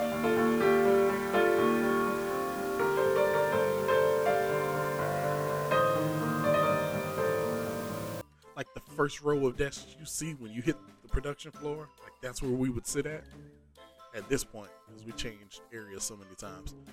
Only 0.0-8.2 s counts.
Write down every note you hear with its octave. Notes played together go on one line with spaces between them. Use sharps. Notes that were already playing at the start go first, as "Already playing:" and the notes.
Already playing: D#2 D5 F5
D#2
F4 A4
D#2
D#2 G4
G3
G3
G3 F4 A4
D#2
G3
G3
C4
G3
D3 G4 A#4
A4 C5
G2
A#4 D5
D3
A#4 D5
G2 A4 C5
G3
A4 C5
D3
G3 D5 F5
D3
D3
G1
D3
D3
A1 C5 D#5
D#3
A#3
G2 D5
D#5
A#4 D5
G2
G2
A1 A4 C5
A#3
G2
A1